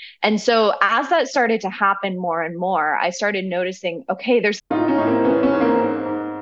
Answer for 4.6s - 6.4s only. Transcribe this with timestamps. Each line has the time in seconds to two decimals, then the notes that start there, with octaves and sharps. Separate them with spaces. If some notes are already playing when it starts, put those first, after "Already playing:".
4.70 A2 D#4 F4
4.88 C#4 D#4
4.98 A2
5.07 A#3 C4
5.24 E3 B3 C#4
5.43 B3 C#4
5.52 G#2
5.60 A#3 C4
5.79 G#2
6.05 G#2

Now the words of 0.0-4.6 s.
And so as that started to happen more and more, I started noticing okay, there's